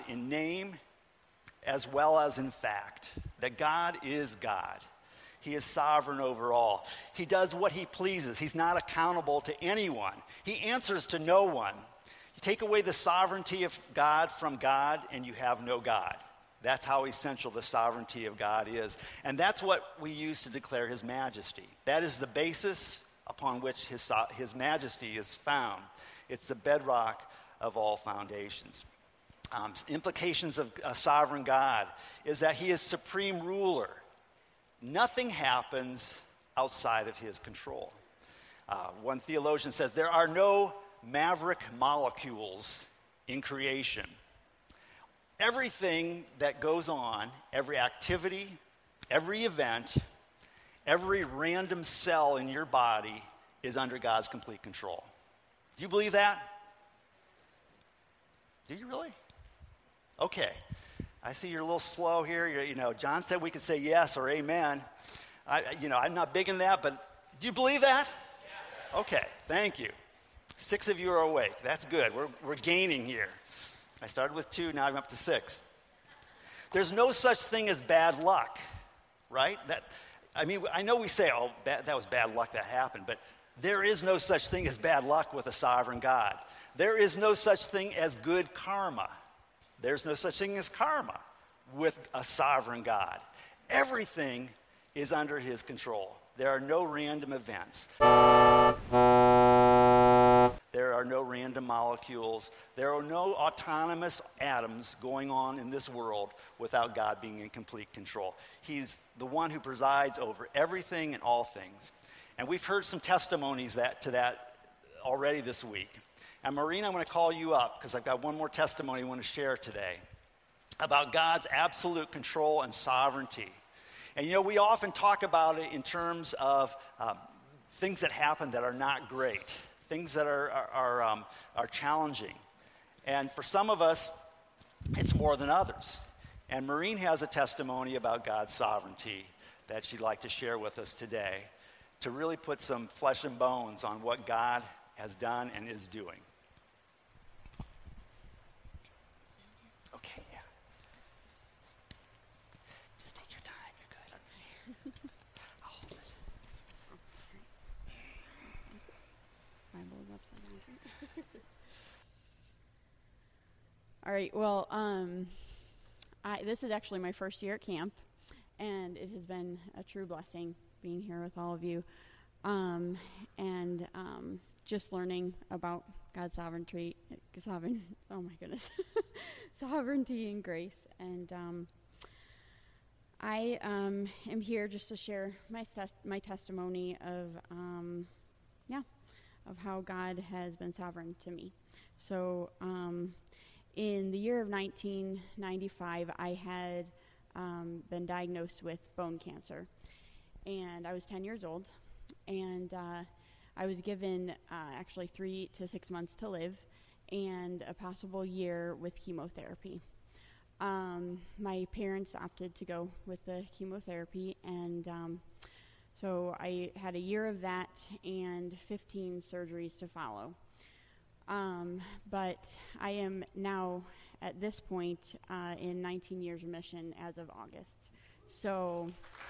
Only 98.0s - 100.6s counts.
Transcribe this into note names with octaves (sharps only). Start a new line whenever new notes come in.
B2 A4 D5
B2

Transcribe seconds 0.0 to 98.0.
in name as well as in fact, that God is God. He is sovereign over all. He does what he pleases. He's not accountable to anyone. He answers to no one. You take away the sovereignty of God from God, and you have no God. That's how essential the sovereignty of God is. And that's what we use to declare His majesty. That is the basis upon which His, his majesty is found. It's the bedrock of all foundations. Um, implications of a sovereign God is that He is supreme ruler. Nothing happens outside of His control. Uh, one theologian says there are no maverick molecules in creation. Everything that goes on, every activity, every event, every random cell in your body is under God's complete control. Do you believe that? Do you really? Okay. I see you're a little slow here. You're, you know, John said we could say yes or amen. I, you know, I'm not big in that, but do you believe that? Okay, thank you. Six of you are awake. That's good. We're, we're gaining here. I started with two, now I'm up to six. There's no such thing as bad luck, right? That, I mean, I know we say, oh, that, that was bad luck that happened, but there is no such thing as bad luck with a sovereign God. There is no such thing as good karma. There's no such thing as karma with a sovereign God. Everything is under his control. There are no random events.